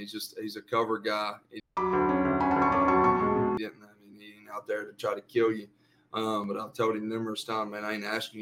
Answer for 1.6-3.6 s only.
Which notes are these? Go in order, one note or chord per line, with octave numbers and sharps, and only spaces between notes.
F#3 B5 D6
D2
C#4
D2
C#4 G#5 B5
F#5 A5
D2
A5 C#6
C#4 B5 D6
F#3 A5 C#6
B2 A5 C#6
G#3
B2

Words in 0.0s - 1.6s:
he's just he's a cover guy. He